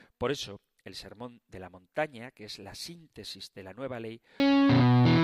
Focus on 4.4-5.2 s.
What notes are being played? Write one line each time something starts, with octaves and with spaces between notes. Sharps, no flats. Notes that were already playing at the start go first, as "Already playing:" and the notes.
Already playing: C#4
B2
E3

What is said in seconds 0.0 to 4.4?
Por eso, el sermón de la montaña, que es la síntesis de la nueva ley,